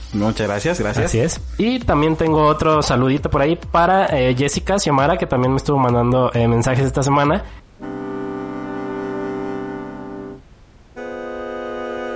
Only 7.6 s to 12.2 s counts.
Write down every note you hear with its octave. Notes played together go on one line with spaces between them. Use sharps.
C3 G3 B3 D4
B3 F4 G#4 C5 D#5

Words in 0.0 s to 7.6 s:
Muchas gracias, gracias. Así es. Y también tengo otro saludito por ahí para eh, Jessica Xiomara, que también me estuvo mandando eh, mensajes esta semana.